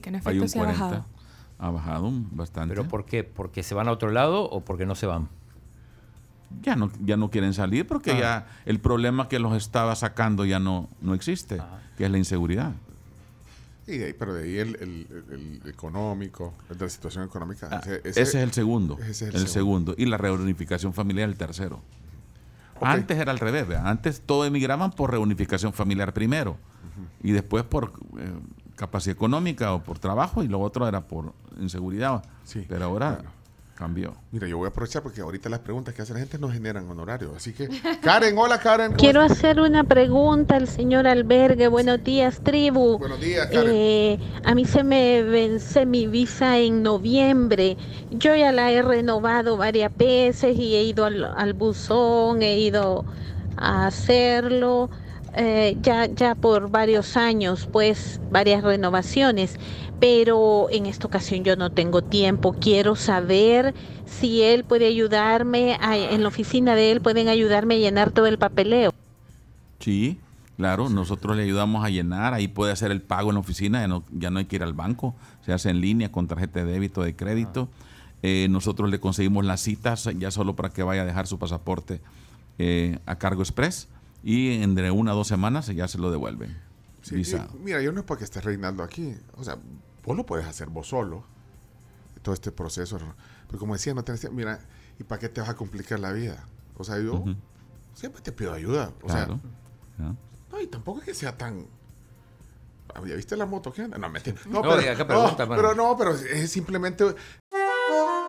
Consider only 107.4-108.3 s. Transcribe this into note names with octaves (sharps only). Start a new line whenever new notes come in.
G4
B4
D#4
F4